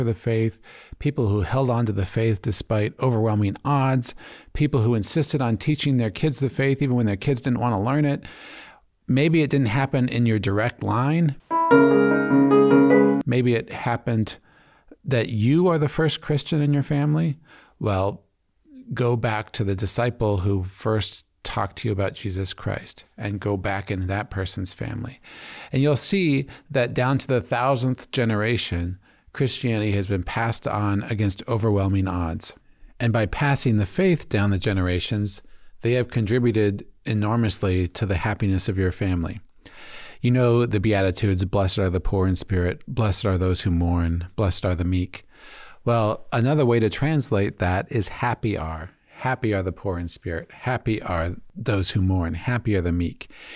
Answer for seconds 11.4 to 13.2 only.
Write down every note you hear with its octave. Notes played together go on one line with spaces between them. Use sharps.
E4
C#3 A#4
G#3
D#4
C#3
G#3 G#4
C#3 A#4
G#3 B4